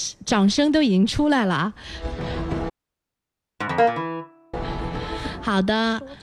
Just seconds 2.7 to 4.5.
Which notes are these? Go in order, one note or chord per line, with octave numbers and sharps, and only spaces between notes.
G#2
F2
A#3
A#2
E3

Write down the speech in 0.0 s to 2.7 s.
掌声都已经出来了啊！